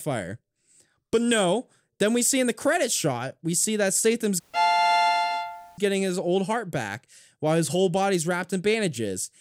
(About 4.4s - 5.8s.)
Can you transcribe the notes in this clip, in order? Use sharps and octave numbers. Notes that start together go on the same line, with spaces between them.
F5 A5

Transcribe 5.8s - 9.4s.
getting his old heart back while his whole body's wrapped in bandages.